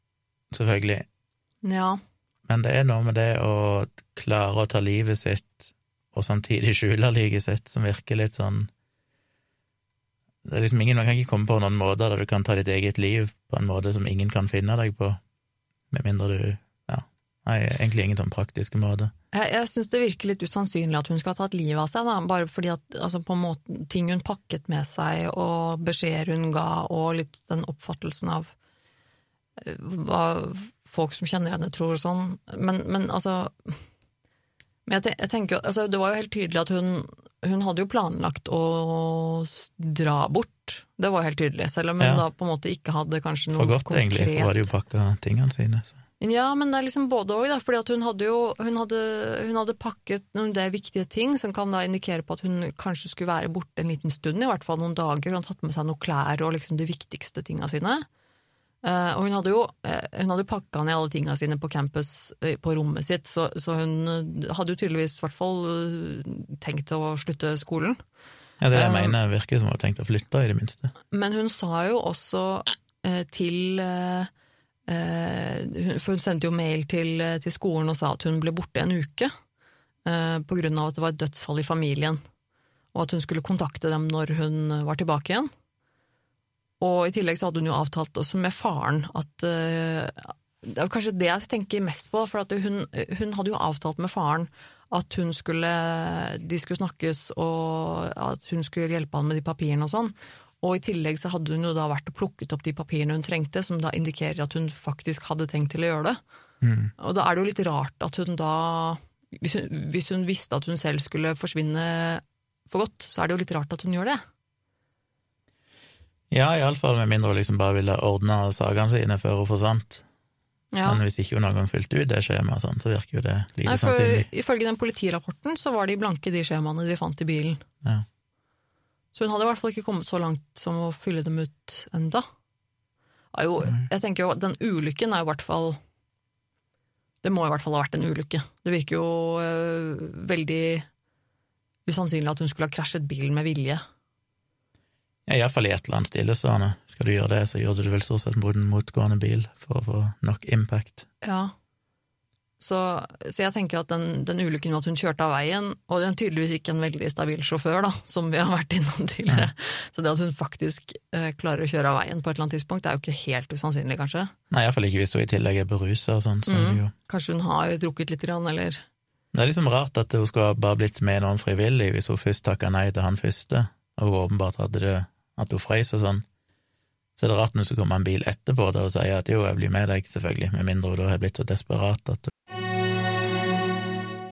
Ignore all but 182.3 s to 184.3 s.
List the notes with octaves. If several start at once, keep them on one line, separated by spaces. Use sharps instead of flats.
A2 F#3 F#4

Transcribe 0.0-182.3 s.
selvfølgelig. Ja. Men det er noe med det å klare å ta livet sitt, og samtidig skjule liket sitt, som virker litt sånn det er liksom ingen, Man kan ikke komme på noen måter der du kan ta ditt eget liv på en måte som ingen kan finne deg på, med mindre du Nei, egentlig ingen sånn praktiske måte. Jeg, jeg syns det virker litt usannsynlig at hun skal ha tatt livet av seg, da, bare fordi at altså, på en måte, ting hun pakket med seg, og beskjeder hun ga, og litt den oppfattelsen av eh, hva folk som kjenner henne, tror og sånn. Men, men altså men jeg, tenker, altså, Det var jo helt tydelig at hun, hun hadde jo planlagt å dra bort. Det var helt tydelig, selv om hun ja. da på en måte ikke hadde kanskje noe konkret For godt, egentlig, for hun hadde jo pakka tingene sine. Så. Ja, men det er liksom både òg, da. Fordi at hun hadde jo hun hadde, hun hadde pakket noen det viktige ting som kan da indikere på at hun kanskje skulle være borte en liten stund, i hvert fall noen dager. Hun hadde tatt med seg noen klær og liksom de viktigste tinga sine. Uh, og hun hadde jo uh, hun hadde pakka ned alle tinga sine på campus uh, på rommet sitt, så, så hun hadde jo tydeligvis i hvert fall tenkt å slutte skolen. Ja, det er det jeg mener virker som hun har tenkt å flytte, i det minste. Men hun sa jo også til Eh, for hun sendte jo mail til, til, skolen og sa at hun ble borte en uke eh, på grunn av at det var et dødsfall i familien, og at hun skulle kontakte dem når hun var tilbake igjen. Og i tillegg så hadde hun jo avtalt også med faren at eh, Det er kanskje det jeg tenker mest på, for hun, hun, hadde jo avtalt med faren at hun skulle, de skulle snakkes, og at hun skulle hjelpe han med de papirene og sånn. Og i tillegg så hadde hun jo da vært og plukket opp de papirene hun trengte, som da indikerer at hun faktisk hadde tenkt til å gjøre det. Mm. Og da er det jo litt rart at hun da hvis hun, hvis hun, visste at hun selv skulle forsvinne for godt, så er det jo litt rart at hun gjør det. Ja, iallfall med mindre hun liksom bare ville ordne sakene sine før hun forsvant. Ja. Men hvis ikke hun noen gang fylte ut det skjemaet, sånn, så virker jo det like Nei, for sannsynlig. ifølge den politirapporten så var de blanke, de skjemaene de fant i bilen. Ja. Så hun hadde i hvert fall ikke kommet så langt som å fylle dem ut enda. Jo, jeg tenker jo, Den ulykken er i hvert fall Det må i hvert fall ha vært en ulykke. Det virker jo øh, veldig usannsynlig at hun skulle ha krasjet bilen med vilje. Ja, iallfall i et eller annet stillestående. Skal du gjøre det, så gjør du det vel stort sett mot en motgående bil for å få nok impact. Ja. Så, så jeg tenker at den, den ulykken med at hun kjørte av veien, og den er tydeligvis ikke en veldig stabil sjåfør, da, som vi har vært innom tidligere, så det at hun faktisk eh, klarer å kjøre av veien på et eller annet tidspunkt, det er jo ikke helt usannsynlig, kanskje. Nei, iallfall ikke hvis hun i tillegg er berusa og sånn, så mm. jo Kanskje hun har drukket litt, eller Det er liksom rart at hun skulle bare blitt med noen frivillig hvis hun først takka nei til han første, og hun åpenbart hadde det at hun freiser og sånn. Så er det rart når det skal komme en bil etterpå da og sier at jo, jeg blir med deg, selvfølgelig, med mindre hun da har blitt så desperat at